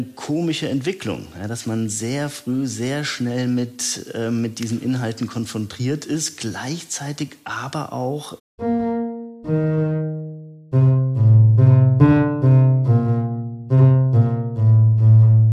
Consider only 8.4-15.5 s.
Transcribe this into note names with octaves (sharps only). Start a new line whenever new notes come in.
A#3
D#3
C3
A2
C3
D3
C3
A#2
C3
A#2
A2
A2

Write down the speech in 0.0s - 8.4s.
komische Entwicklung, ja, dass man sehr früh, sehr schnell mit, äh, mit diesen Inhalten konfrontiert ist, gleichzeitig aber auch